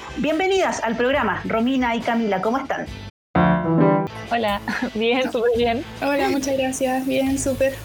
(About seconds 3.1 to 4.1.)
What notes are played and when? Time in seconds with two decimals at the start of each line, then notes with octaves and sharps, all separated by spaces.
3.35 D2 F3
3.64 E3
3.78 D3 G3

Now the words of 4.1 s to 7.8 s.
Hola, bien, súper bien. Hola, muchas gracias, bien, súper.